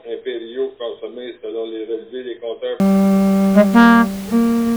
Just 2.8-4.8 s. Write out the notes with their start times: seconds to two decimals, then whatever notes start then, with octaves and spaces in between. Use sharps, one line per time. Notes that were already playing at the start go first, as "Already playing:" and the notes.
Already playing: G3
3.54 G#3
3.73 A#3
4.29 A#3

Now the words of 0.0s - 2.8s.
impériaux consommés selon les relevés des compteurs